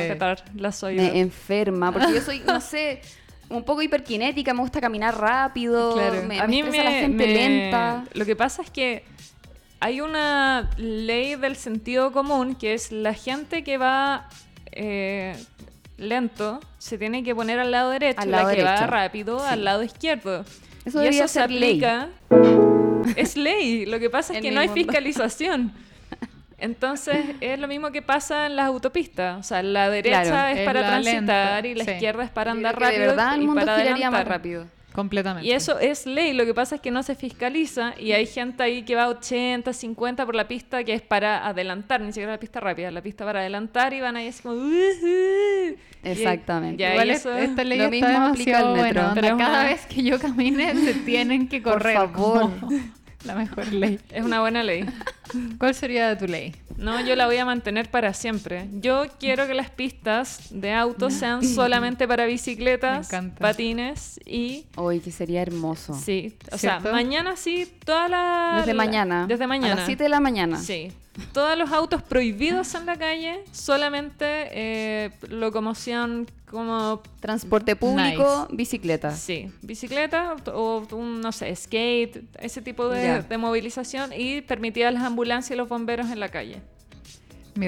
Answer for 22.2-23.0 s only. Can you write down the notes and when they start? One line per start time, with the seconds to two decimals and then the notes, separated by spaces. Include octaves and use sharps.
22.31 B2 A3 E4 B4
22.57 G#4